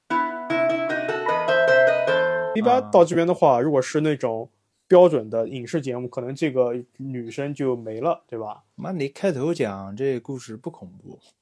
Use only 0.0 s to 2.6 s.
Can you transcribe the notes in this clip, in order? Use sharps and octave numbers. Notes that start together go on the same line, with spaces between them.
B3 E4
C3 E4
E4
C3 D#4 F#4
F#4 A4
E2 B4 D#5
C5 E5
C3 C5 E5
B4 D#5
E2 A4 C5